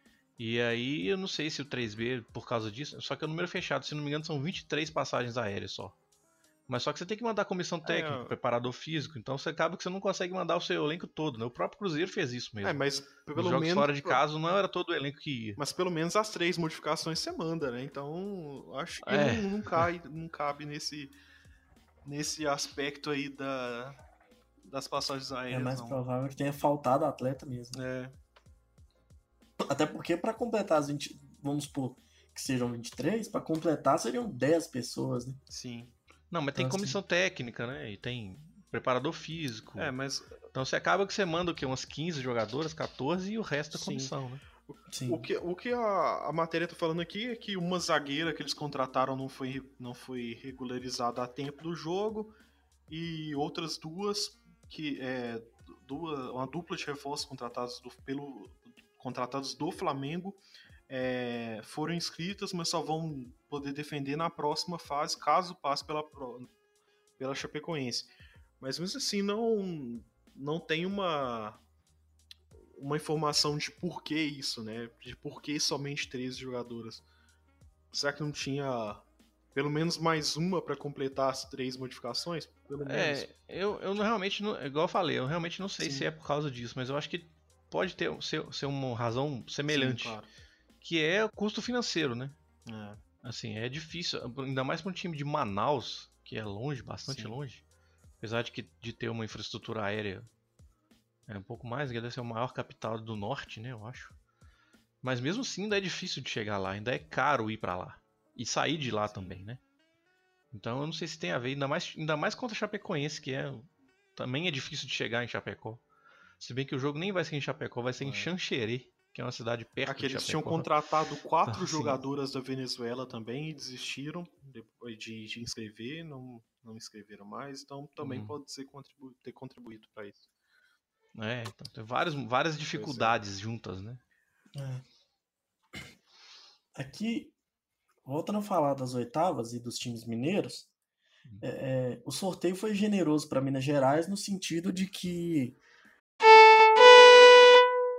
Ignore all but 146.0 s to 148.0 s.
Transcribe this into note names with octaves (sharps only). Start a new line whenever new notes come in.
A4
B4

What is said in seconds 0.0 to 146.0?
E aí eu não sei se o 3B, por causa disso, só que é o número fechado, se não me engano, são 23 passagens aéreas só. Mas só que você tem que mandar comissão técnica, é, preparador físico, então você acaba que você não consegue mandar o seu elenco todo, né? O próprio Cruzeiro fez isso mesmo. É, mas pelo Os jogos fora de casa não era todo o elenco que ia. Mas pelo menos as três modificações você manda, né? Então acho que é. não, não, cai, não cabe nesse, nesse aspecto aí da, das passagens aéreas. É mais não. provável que tenha faltado atleta mesmo. É. Até porque para completar as 20, vamos supor que sejam 23, para completar seriam 10 pessoas, né? Sim. Não, mas tem então, comissão assim... técnica, né? E tem preparador físico. É, mas. Então você acaba que você manda o quê? Umas 15 jogadoras, 14 e o resto da comissão, né? Sim. O que, o que a, a matéria tá falando aqui é que uma zagueira que eles contrataram não foi, não foi regularizada a tempo do jogo e outras duas que é duas, uma dupla de reforços contratados do, pelo contratados do Flamengo é, foram inscritas, mas só vão poder defender na próxima fase, caso passe pela, pela Chapecoense. Mas mesmo assim, não, não tem uma, uma informação de por que isso, né? De por que somente 13 jogadoras. Será que não tinha pelo menos mais uma para completar as três modificações? É, eu, eu realmente, não, igual eu falei, eu realmente não sei Sim. se é por causa disso, mas eu acho que pode ter ser, ser uma razão semelhante. Sim, claro que é o custo financeiro, né? É. Assim, é difícil, ainda mais para um time de Manaus, que é longe, bastante Sim. longe. Apesar de, que, de ter uma infraestrutura aérea é um pouco mais, que deve ser o maior capital do norte, né? Eu acho. Mas mesmo assim ainda é difícil de chegar lá, ainda é caro ir para lá. E sair de lá Sim. também, né? Então eu não sei se tem a ver, ainda mais, ainda mais contra Chapecoense, que é também é difícil de chegar em Chapecó. Se bem que o jogo nem vai ser em Chapecó, vai ser é. em Xanxerê que é uma cidade perto Aqui, de eles tinham contratado quatro jogadoras da Venezuela também e desistiram depois de, de inscrever, não, não inscreveram mais, então também uhum. pode ser contribu ter contribuído para isso. É, então, tem várias, várias é. dificuldades é. juntas, né? É. Aqui, voltando a falar das oitavas e dos times mineiros, uhum. é, é, o sorteio foi generoso para Minas Gerais no sentido de que